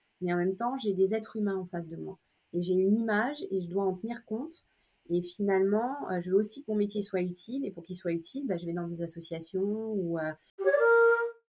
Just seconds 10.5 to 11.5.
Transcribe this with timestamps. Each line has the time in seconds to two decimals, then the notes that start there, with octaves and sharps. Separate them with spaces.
10.58 G4
10.65 C#5
10.72 D5
10.78 A#4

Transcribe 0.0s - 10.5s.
mais en même temps, j'ai des êtres humains en face de moi. Et j'ai une image et je dois en tenir compte. Et finalement, euh, je veux aussi que mon métier soit utile. Et pour qu'il soit utile, bah, je vais dans des associations ou, euh,